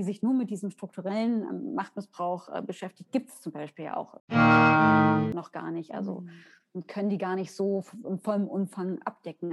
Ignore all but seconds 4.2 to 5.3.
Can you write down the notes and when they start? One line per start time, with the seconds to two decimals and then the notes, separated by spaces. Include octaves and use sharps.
4.31 A#2 D#3 A#3
4.79 A2 A3